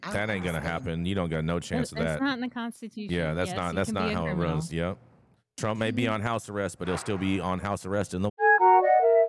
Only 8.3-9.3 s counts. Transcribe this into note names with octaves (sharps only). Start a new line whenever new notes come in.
A4 G#5 G#6
F#4 A#4 F#5 A#5
D5 D#5 F#5
A#4 E5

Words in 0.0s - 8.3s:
That ain't gonna happen. You don't got no chance of that. It's not in the Constitution. Yeah, that's yes, not that's not how criminal. it runs. Yep. Trump may be on house arrest, but he'll still be on house arrest in the